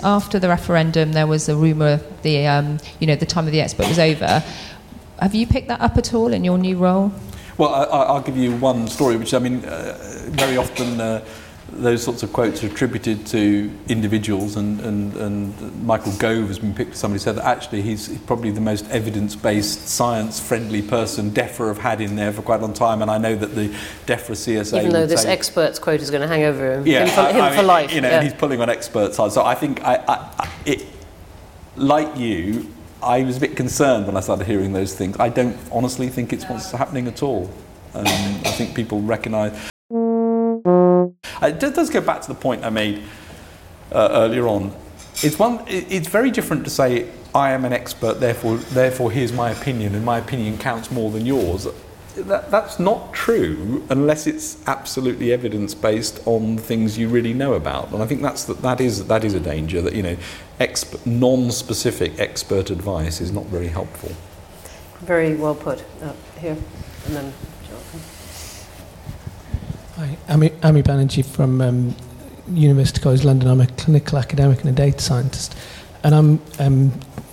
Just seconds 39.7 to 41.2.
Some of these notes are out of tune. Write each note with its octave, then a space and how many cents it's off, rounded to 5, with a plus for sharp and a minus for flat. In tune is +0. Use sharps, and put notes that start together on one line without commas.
A#3 -35
F3 +40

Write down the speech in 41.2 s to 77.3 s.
It does- go back to the point I made uh, earlier on. It's one. It's very different to say I am an expert, therefore, therefore here's my opinion, and my opinion counts more than yours. That, that's not true unless it's absolutely evidence based on things you really know about, and I think that's that, that is that is a danger that you know, exp- non-specific expert advice is not very helpful. Very well put. Uh, here, and then. Hi, Ami Banerjee from um, University College London. I'm a clinical academic and a data scientist. And I'm um,